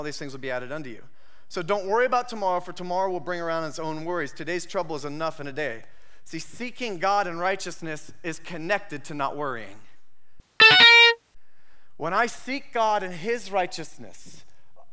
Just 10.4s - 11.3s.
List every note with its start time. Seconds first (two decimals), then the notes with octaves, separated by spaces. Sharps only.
10.61 A4
10.71 F#5
10.80 A#4